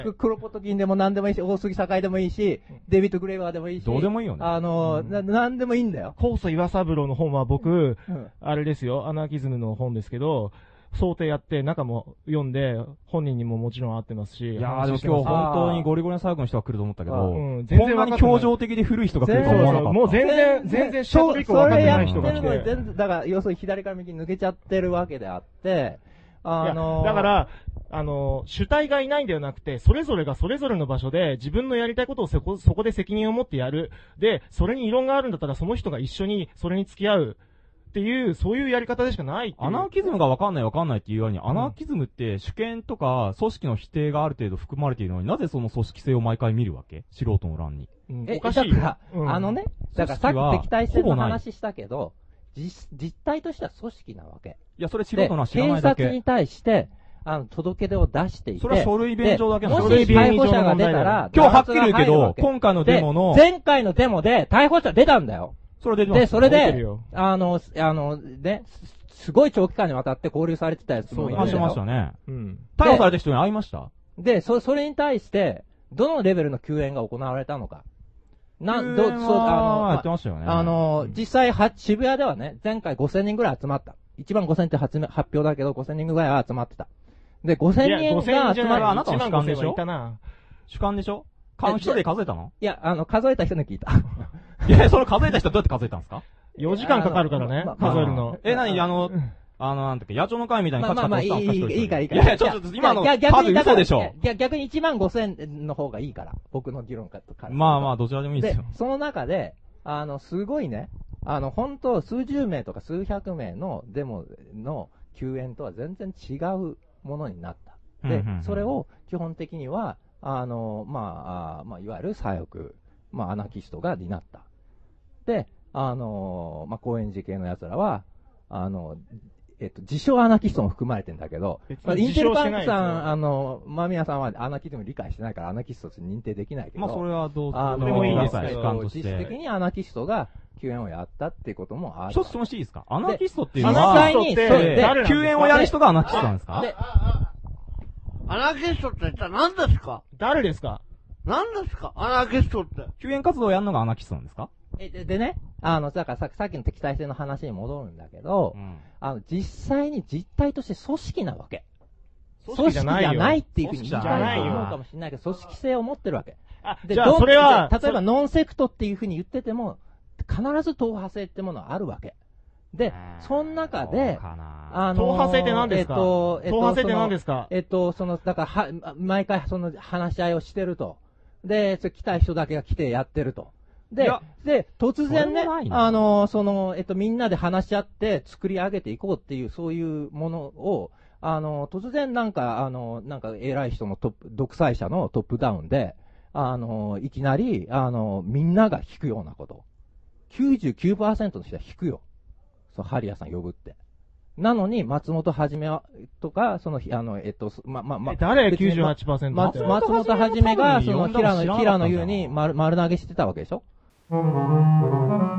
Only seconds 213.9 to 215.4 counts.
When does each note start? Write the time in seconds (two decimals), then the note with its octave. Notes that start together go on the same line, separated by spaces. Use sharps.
214.11 E3
214.22 D#3
214.32 C#3
214.47 D#3
214.81 C3
214.90 C#3
214.99 C3
215.08 G#3
215.18 F#3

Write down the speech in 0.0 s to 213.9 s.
く黒ポトキンでも何でもいいし、大杉栄でもいいし、デビッド・グレイバーでもいいし。どうでもいいよね。あの、な、なんでもいいんだよ。高祖岩三郎の本は僕、うん。あれですよ、アナーキズムの本ですけど、想定やって、中も読んで、本人にももちろん会ってますし。いやーでも今日本当にゴリゴリの最後の人が来ると思ったけど、うん全然こんなに表情的で古い人が来ると思わなかった。もう全然、全然シャープ以降分かってない人が来それやって全然、だから、要するに左から右に抜けちゃってるわけであって、あのいやだから、あの、主体がいないんではなくて、それぞれがそれぞれの場所で自分のやりたいことをそこ、そこで責任を持ってやる。で、それに異論があるんだったらその人が一緒にそれに付き合う。っていう、そういうやり方でしかないっていう。アナーキズムがわかんないわかんないっていうように、アナーキズムって主権とか組織の否定がある程度含まれているのになぜその組織性を毎回見るわけ？素人の欄に。え、おかしいよ。だから、うん。あのね、だからさっき敵対戦の話したけど、実、実態としては組織なわけ。いや、それ素人のは知らないだけ。で警察に対して、あの、届け出を出していて。それは書類便上だけなの。でもし逮捕者が出たら、今日はっきり言うけど今回のデモので前回のデモで逮捕者出たんだよ。それ出てますで、それであの、あの、ね、すすごい長期間にわたって交留されてたやつもいるんだよあしましたね。うん。逮捕された人に会いました？で、そ、それに対して、どのレベルの救援が行われたのか？なん、ど、救援はそう、あの、やってましたよねあの、実際は、渋谷ではね、前回5000人ぐらい集まった。1万5000って発発表だけど、5000人ぐらいは集まってた。で、5000いや人5000が集まる。あなたの主観でしょ？1万5000はいたな 主観でしょ？人で数えたの？いや、あの、数えた人に聞いた。いや、その数えた人はどうやって数えたんですか？4時間かかるからねまあまあ数えるのえ、なにあの、あの、なんだっけ、野鳥の会みたいにまあまあまあ、いい、いい、いいから、いいから。いやちょっと今の数嘘でしょ。逆に1万5000の方がいいから。僕の議論かとか。まあまあ、どちらでもいいですよ。その中で、あの、すごいね、あの、本当数十名とか数百名のデモの救援とは全然違うものになった。でうんうんうん、それを基本的には、あの、まあ、あまあ、いわゆる左翼、まあ、アナキストが担った。で、あの、まあ、高円寺系の奴らは、あの、えっと、自称アナキストも含まれてんだけど、別にまあ、インテルパンクさん、あの、間宮さんはアナキズム理解してないからアナキストとして認定できないけど、まあそれはどうあのでもいいですえっと主観として。実質的にアナキストが救援をやったっていうこともある。一つ質問していいですか？アナキストっていう実のは、際に、でそうで救援をやる人がアナキストなんですか？でアナキストって一体何ですか？誰ですか？何ですか？アナキストって。救援活動をやるのがアナキストなんですか？えででね、あの、だからささっきの敵対性の話に戻るんだけど、あの、実際に実態として組織なわけ。組組織じゃないっていうふうに言い組織じゃないよたいかもしれないけど、組織性を持ってるわけ。でじゃあそれはで例えばノンセクトっていうふうに言ってても、必ず党派性ってものはあるわけ。で、その中で、あのー党派性って何ですか？えっと、えっと、党派性って何ですか？えっと、その、だから、は、毎回その話し合いをしてると。で、それ来たい人だけが来てやってると。でで、突然ねそれもない、なあの、その、えっと、みんなで話し合って作り上げていこうっていう、そういうものを、あの、突然なんか、あの、なんか偉い人のトップ、独裁者のトップダウンで、あの、いきなり、あの、みんなが引くようなこと。99%の人は引くよ。そう、ハリアさん呼ぶって。なのに、松本はじめは、とか、その、あの、えっと、ま、ま、ま、え誰別に98%松って松本はじめが、その、平野、平野優に丸、丸投げしてたわけでしょ？